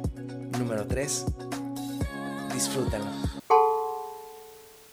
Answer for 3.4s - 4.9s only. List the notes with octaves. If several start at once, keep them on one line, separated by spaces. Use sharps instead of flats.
G#4 A4 F#5 A5 B5 C6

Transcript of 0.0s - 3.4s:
Número 3. Disfrútalo.